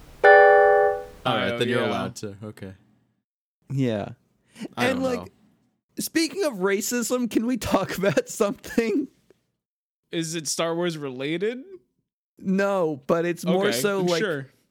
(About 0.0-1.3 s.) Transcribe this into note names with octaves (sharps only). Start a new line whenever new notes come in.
G#4 B4 D5 G5 F#6 A6